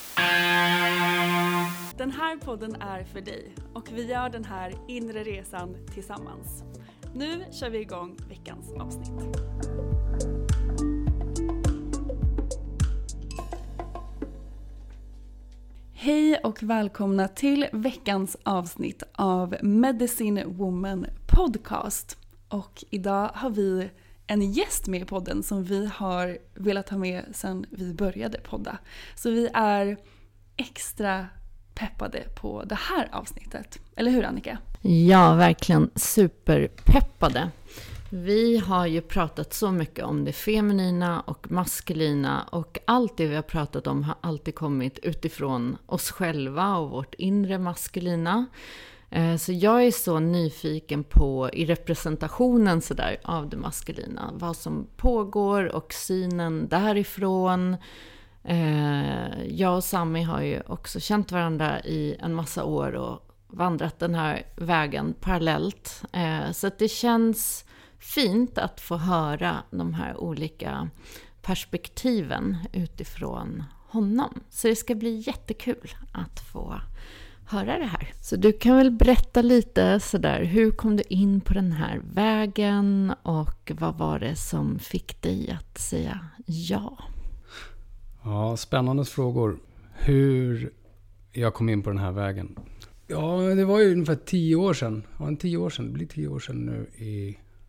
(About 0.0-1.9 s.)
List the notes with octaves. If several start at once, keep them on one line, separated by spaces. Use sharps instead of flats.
F3 G#6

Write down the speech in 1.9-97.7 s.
Den här podden är för dig och vi gör den här inre resan tillsammans. Nu kör vi igång veckans avsnitt. Hej och välkomna till veckans avsnitt av Medicine Woman Podcast. Och idag har vi en gäst med i podden som vi har velat ha med sedan vi började podda. Så vi är extra peppade på det här avsnittet. Eller hur Annika? Ja, verkligen superpeppade. Vi har ju pratat så mycket om det feminina och maskulina och allt det vi har pratat om har alltid kommit utifrån oss själva och vårt inre maskulina. Eh, så jag är så nyfiken på, i representationen sådär av det maskulina, vad som pågår och synen därifrån. Eh, jag och Sami har ju också känt varandra i en massa år och vandrat den här vägen parallellt. Eh, Så att det känns fint att få höra de här olika perspektiven utifrån honom. Så det ska bli jättekul att få höra det här. Så du kan väl berätta lite sådär, hur kom du in på den här vägen och vad var det som fick dig att säga ja? Ja, spännande frågor. Hur jag kom in på den här vägen. Ja, det var ju ungefär tio år sedan. Ja, en tio år sedan. Det blir tio år sedan nu i